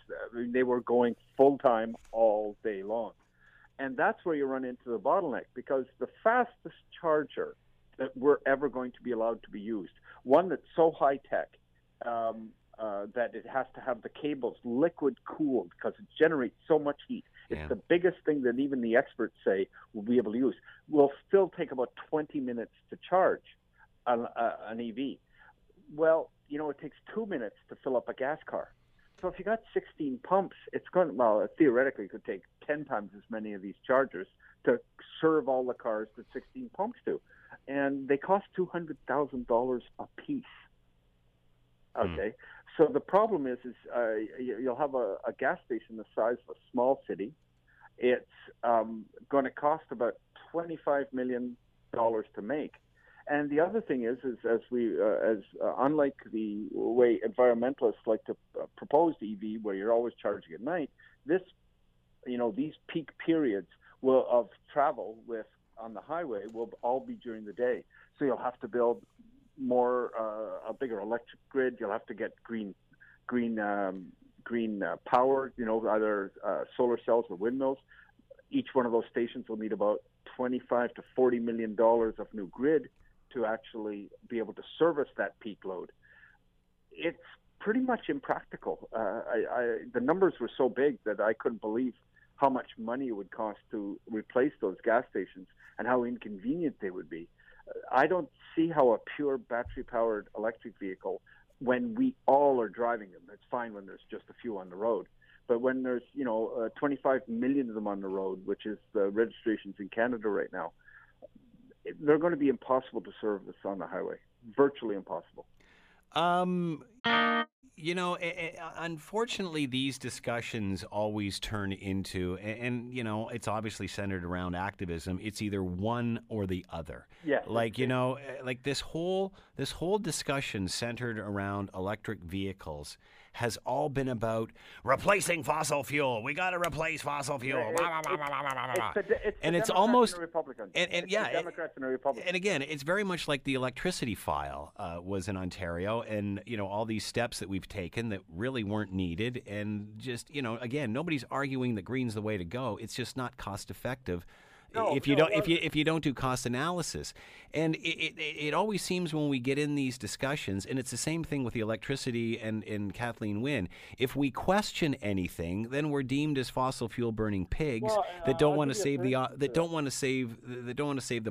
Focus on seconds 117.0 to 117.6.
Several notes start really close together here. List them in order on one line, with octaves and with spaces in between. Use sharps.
A#3 D4 D#4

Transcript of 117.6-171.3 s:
you know, a- a- unfortunately, these discussions always turn into, a- and, you know, it's obviously centered around activism. It's either one or the other. Yes, Like you know, eh, like this whole this whole discussion centered around electric vehicles has all been about replacing fossil fuel. We got to replace fossil fuel. Blah, blah, blah, blah, blah. It's the, it's and it's Democrats almost and Republicans. and, and yeah, Democrats and Republicans. and again, it's very much like the electricity file uh, was in Ontario, and you know all these steps that we've taken that really weren't needed. And just, you know, again, nobody's arguing that green's the way to go. It's just not cost effective No, if you no, don't if you if you don't do cost analysis and it, it, it always seems when we get in these discussions and it's the same thing with the electricity and, and kathleen wynne if we question anything then we're deemed as fossil fuel burning pigs Well, uh, that don't I'll want to give you a save the uh, that don't want to save that don't want to save the